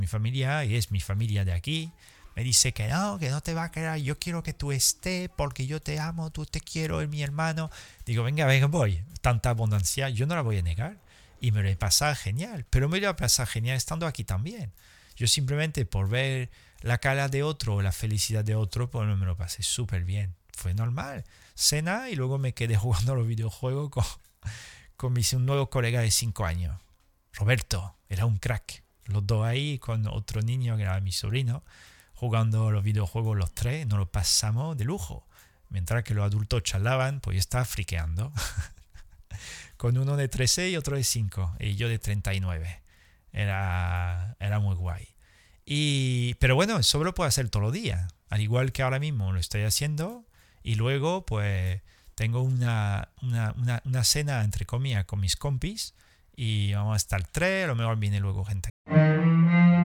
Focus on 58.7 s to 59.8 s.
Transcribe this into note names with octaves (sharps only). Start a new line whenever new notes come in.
D#3
E3
F3